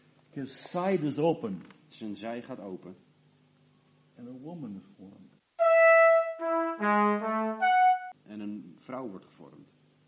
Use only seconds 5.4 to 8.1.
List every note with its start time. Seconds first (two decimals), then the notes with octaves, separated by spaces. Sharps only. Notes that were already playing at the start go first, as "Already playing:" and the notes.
5.60 E5
6.40 E4
6.80 G#3
7.22 A3
7.61 F#5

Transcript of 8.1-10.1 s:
en een vrouw wordt gevormd.